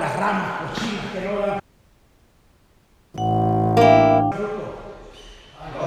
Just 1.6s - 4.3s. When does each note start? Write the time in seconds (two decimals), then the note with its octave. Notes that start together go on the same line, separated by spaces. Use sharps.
3.18 A1 F#5
3.77 A#3 D4 E4 F5 G5